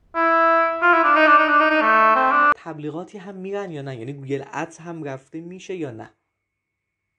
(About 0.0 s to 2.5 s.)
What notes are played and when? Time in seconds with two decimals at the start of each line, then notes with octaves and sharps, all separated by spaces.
0.15 E4
0.82 F4
0.94 E4
1.04 D4
1.16 D#4
1.27 D4
1.38 D#4
1.48 D4
1.60 D#4
1.71 D#4
1.81 A3
2.15 C4
2.32 D4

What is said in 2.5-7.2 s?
تبلیغاتی هم میرن یا نه؟ یعنی Google Ads هم رفته میشه یا نه؟